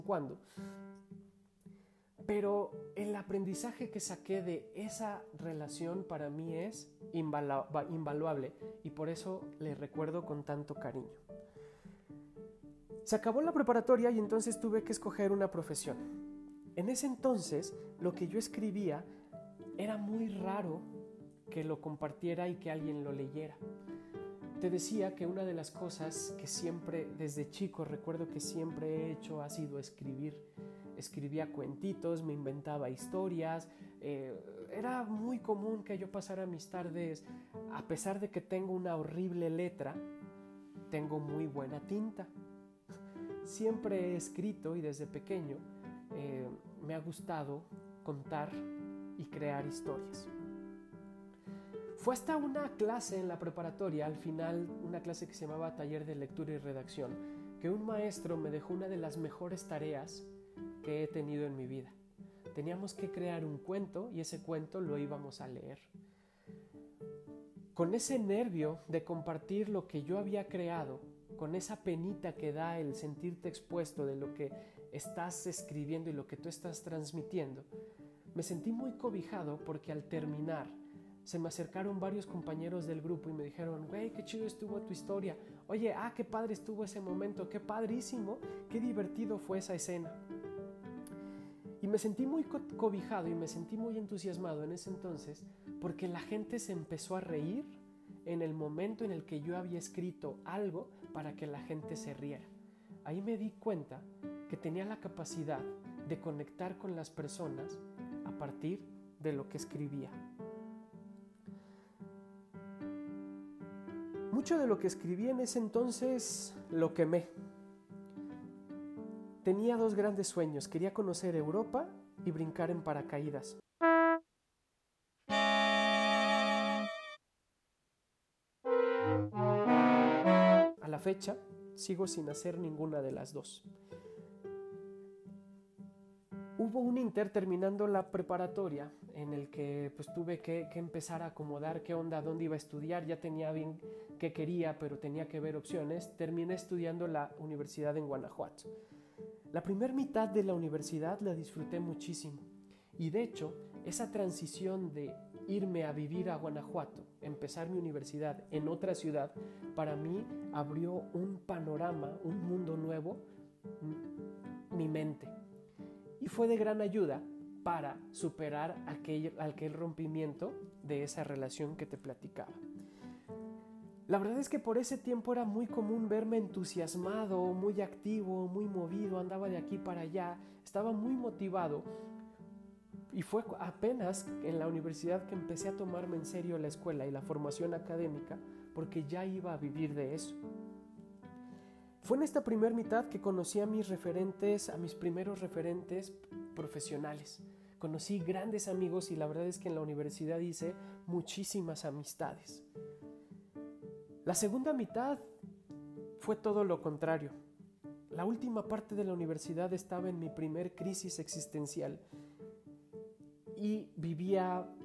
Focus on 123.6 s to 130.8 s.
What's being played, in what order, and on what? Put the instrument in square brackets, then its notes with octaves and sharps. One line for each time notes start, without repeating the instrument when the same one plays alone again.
[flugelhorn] E4
[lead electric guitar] G#3 [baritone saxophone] C#4 [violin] D#5 D6 [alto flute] E5
[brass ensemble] C4 A#4 B4
[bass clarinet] G#2
[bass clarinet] B2 [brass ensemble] G#3
[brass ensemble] C3 D#3 [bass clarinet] B3
[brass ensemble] F#2 E4 [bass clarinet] F#3